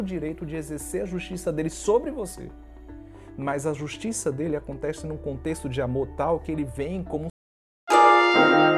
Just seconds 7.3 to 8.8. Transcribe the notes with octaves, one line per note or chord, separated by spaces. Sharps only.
F4 G#4 A#4 D5 F5
D#3 C4 D#4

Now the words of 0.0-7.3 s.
o direito de exercer a justiça dele sobre você mas a justiça dele acontece num contexto de amor tal que ele vem como um